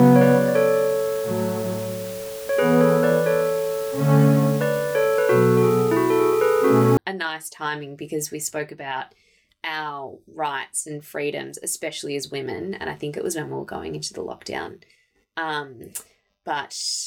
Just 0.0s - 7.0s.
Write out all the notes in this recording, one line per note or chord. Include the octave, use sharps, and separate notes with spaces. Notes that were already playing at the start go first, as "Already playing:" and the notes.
Already playing: C#3 F#3 B3
C#5
B4 D5
D5
A4 C#5
A2 F#3 A3
C#5
E3 B3 G#4 B4
A4 C#5
B4 D5
A4 C#5
D3 A3 C#4
B4 D5
A4 C#5
B4
B2 F#3 B3 F#4 A4
A4
G#4
E4
F#4
A4
G#4
A4
G#4 B4
B2 A3 C#4 F#4 A4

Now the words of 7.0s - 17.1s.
a nice timing because we spoke about our rights and freedoms, especially as women. And I think it was when we were going into the lockdown. Um, but